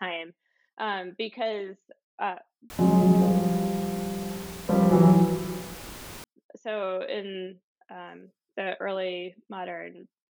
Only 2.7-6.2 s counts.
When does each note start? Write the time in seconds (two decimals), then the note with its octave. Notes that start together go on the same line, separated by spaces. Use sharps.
2.79 F#3 G#3
3.00 F#3 G#3
3.21 F3 G3
4.69 F3 G3
4.90 E3 F#3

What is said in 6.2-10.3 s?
so in um, the early modern